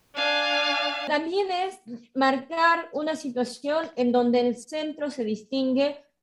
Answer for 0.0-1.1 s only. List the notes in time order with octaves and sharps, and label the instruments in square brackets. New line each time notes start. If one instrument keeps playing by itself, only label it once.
[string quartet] D4 F5 G#5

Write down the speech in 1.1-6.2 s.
también es marcar una situación en donde el centro se distingue